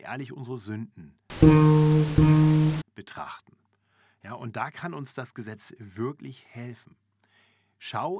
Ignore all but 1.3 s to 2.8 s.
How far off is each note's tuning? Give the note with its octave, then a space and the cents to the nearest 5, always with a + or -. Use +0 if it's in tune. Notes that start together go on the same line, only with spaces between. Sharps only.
D#3 -30
D#3 -15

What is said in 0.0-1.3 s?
ehrlich unsere Sünden